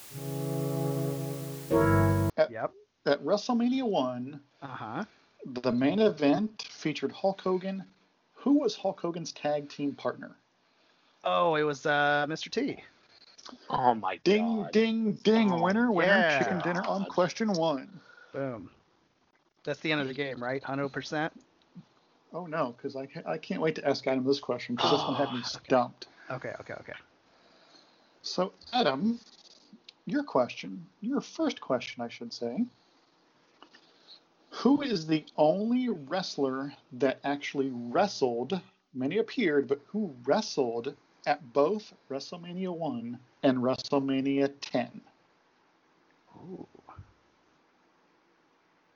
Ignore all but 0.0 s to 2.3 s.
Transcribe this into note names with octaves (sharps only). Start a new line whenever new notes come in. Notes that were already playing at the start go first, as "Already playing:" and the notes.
C#3 E3
G1 E3 E4 A#4 C#5